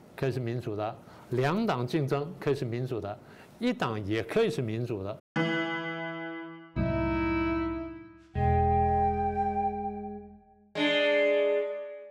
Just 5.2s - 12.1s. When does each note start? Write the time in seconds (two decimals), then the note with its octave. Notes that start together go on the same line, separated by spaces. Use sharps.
5.36 E3
6.76 C2 F#2 A2 D#4 E4
8.35 E1 G#3 G5
10.75 G#3 D4